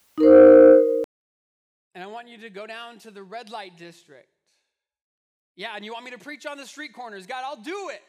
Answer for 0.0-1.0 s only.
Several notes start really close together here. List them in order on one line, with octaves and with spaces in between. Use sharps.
D#4 A#4 C5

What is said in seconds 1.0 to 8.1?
and I want you to go down to the red light district. Yeah, and you want me to preach on the street corners? God, I'll do it.